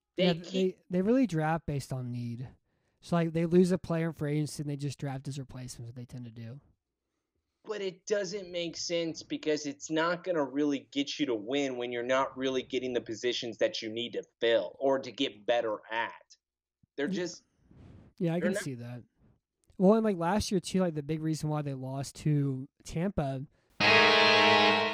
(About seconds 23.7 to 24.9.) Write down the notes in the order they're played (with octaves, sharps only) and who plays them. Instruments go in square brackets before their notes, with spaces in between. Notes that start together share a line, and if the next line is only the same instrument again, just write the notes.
[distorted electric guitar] G#3 D#4 [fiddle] A3 A#4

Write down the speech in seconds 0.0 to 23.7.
They, yeah, keep- they, they really draft based on need. So like they lose a player in free agency and they just draft his replacements. What they tend to do. But it doesn't make sense because it's not going to really get you to win when you're not really getting the positions that you need to fill or to get better at. They're just. Yeah, I can not... see that. Well, and like last year too, like the big reason why they lost to Tampa